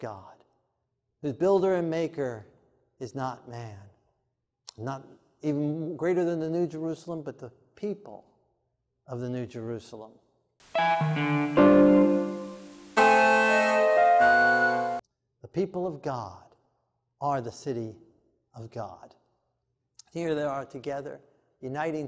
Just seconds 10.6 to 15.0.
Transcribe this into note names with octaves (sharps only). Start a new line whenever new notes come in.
E5 G#5
D#3
D3
G3 D4 F4 C5
A3 C4 A4 G#5 D#6
D#5
F5
B2 F#6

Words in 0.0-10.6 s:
God, whose builder and maker is not man. Not even greater than the New Jerusalem, but the people of the New Jerusalem.